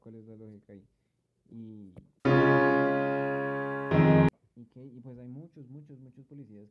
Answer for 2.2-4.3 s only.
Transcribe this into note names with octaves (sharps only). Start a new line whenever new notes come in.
C#3 G#3 C#4 F4
F2 D#3 G#3